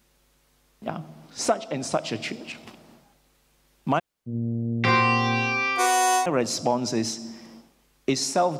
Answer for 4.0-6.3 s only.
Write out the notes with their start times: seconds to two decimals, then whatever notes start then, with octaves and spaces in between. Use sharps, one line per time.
4.27 A#2
4.85 C4 F#4 G4 C5
5.78 F#4 B4